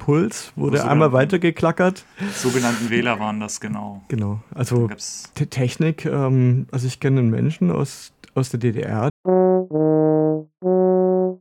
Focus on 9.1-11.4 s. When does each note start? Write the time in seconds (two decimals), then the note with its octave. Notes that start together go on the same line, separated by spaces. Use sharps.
9.27 F#3
9.72 D#3
10.64 F#3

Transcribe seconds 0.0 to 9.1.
Puls wurde einmal weitergeklackert. Sogenannten Wähler waren das, genau. Genau, also Technik, ähm, also ich kenne einen Menschen aus, aus der DDR,